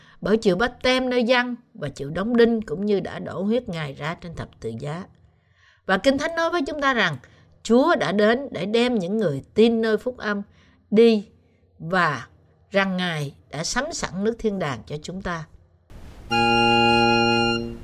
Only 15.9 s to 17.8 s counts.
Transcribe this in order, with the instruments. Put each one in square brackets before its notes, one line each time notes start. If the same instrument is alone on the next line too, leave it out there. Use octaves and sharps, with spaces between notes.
[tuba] A#2 [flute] G#5 [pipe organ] F6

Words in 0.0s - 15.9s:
bởi chịu bắt tem nơi dân và chịu đóng đinh cũng như đã đổ huyết Ngài ra trên thập tự giá. Và Kinh Thánh nói với chúng ta rằng Chúa đã đến để đem những người tin nơi phúc âm đi và rằng Ngài đã sắm sẵn nước thiên đàng cho chúng ta.